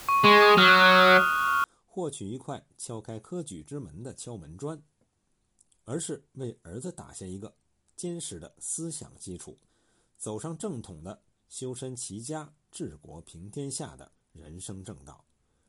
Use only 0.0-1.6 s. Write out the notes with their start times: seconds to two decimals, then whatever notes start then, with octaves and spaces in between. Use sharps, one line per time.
0.09 C#6
0.25 G#3 C#6
0.42 D#6
0.58 F#3 F6
0.69 F#6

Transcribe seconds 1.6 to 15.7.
获取一块敲开科举之门的敲门砖，而是为儿子打下一个坚实的思想基础，走上正统的修身齐家治国平天下的人生正道。